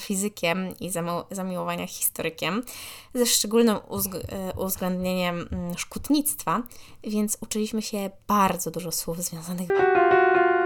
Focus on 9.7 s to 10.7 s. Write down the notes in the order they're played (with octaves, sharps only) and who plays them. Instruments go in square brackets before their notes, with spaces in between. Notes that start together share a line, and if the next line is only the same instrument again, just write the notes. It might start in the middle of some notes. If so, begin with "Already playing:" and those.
Already playing: [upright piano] G4
F#4
F4
F#4
F4